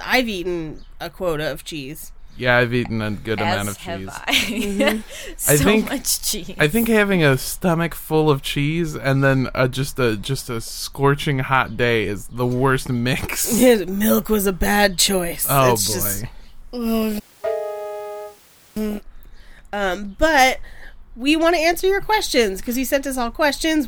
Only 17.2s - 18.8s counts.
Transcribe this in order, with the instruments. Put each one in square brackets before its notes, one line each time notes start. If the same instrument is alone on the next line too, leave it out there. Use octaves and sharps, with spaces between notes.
[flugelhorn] G#4 [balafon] A4 E5 [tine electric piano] D#5